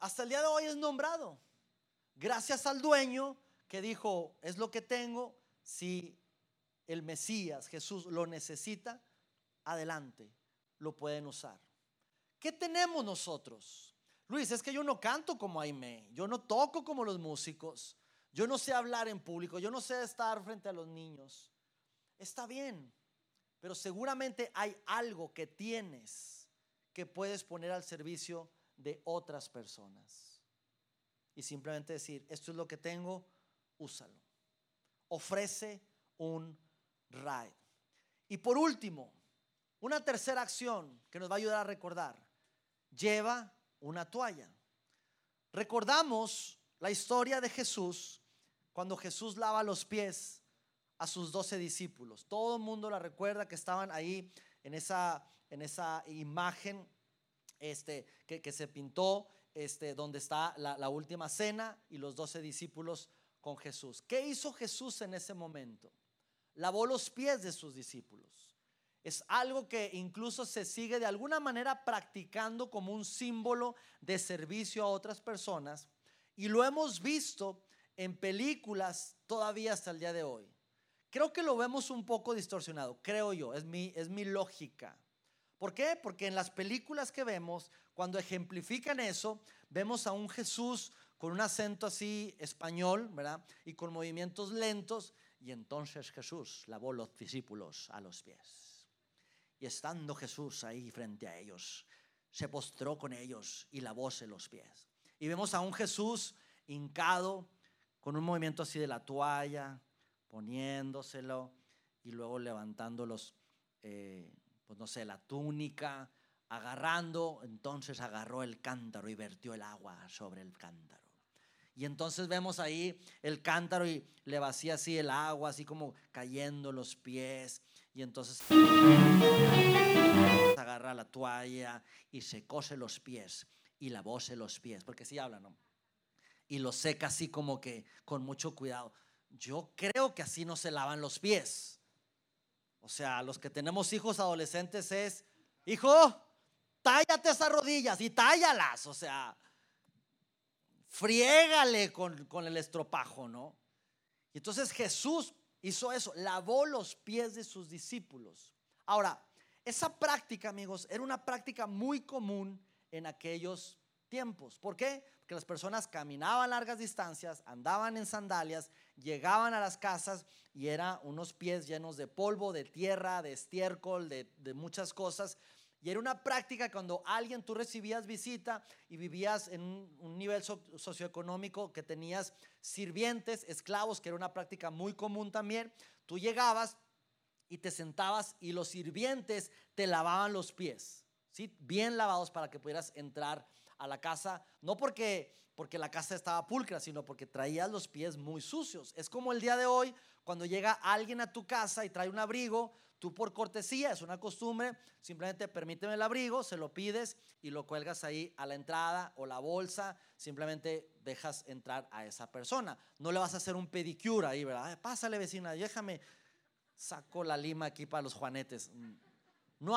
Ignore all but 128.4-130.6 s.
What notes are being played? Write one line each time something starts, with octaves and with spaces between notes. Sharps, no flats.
D#4
D#4
D3
F#3
A#4
C#2
F#4
G4
E4
G2
B4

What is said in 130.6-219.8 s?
agarra la toalla y secóse los pies y lavóse los pies, porque si habla, ¿no? Y lo seca así como que con mucho cuidado. Yo creo que así no se lavan los pies. O sea, los que tenemos hijos adolescentes es, hijo, tállate esas rodillas y tállalas. O sea, friégale con, con el estropajo, ¿no? Y entonces Jesús hizo eso, lavó los pies de sus discípulos. Ahora, esa práctica, amigos, era una práctica muy común en aquellos tiempos. ¿Por qué? Porque las personas caminaban largas distancias, andaban en sandalias, llegaban a las casas y eran unos pies llenos de polvo, de tierra, de estiércol, de, de muchas cosas. Y era una práctica cuando alguien tú recibías visita y vivías en un, nivel socioeconómico que tenías sirvientes, esclavos, que era una práctica muy común también. Tú llegabas y te sentabas y los sirvientes te lavaban los pies, ¿sí? bien lavados para que pudieras entrar a la casa, no porque porque la casa estaba pulcra, sino porque traías los pies muy sucios. Es como el día de hoy, cuando llega alguien a tu casa y trae un abrigo, Tú por cortesía, es una costumbre, simplemente permíteme el abrigo, se lo pides y lo cuelgas ahí a la entrada o la bolsa, simplemente dejas entrar a esa persona. No le vas a hacer un pedicure ahí, ¿verdad? Pásale vecina, déjame, saco la lima aquí para los juanetes. No